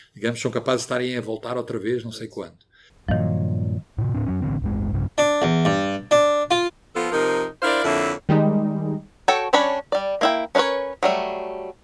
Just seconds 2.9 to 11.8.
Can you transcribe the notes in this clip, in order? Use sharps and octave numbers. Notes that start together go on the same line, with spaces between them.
G2 A#2 D#3 F3 F#3
A2 C3
A2 C4 D4
F#2 F#3 C#4
A1 A2 D3 C4
D1 G1 G#3
B1 G2 C#3
D4
E2
G2
D4
F4
F3 B3 F4 A4
C3 F3 D#4 A#4
D4 E4 A#4 C5 D5 F5
F2 D3 A#3 E4 C#5 E5
D#3 G3 G#3 D#4
F#4 A4 C#5 G5
G3 C#4 D4 C#5 B5
G3 D5
A#3 E4 G5
C#4 D4 A#4 B4 C#5
F#3 G3 A3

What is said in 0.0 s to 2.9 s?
digamos, são capazes de estarem a voltar outra vez, não sei quando.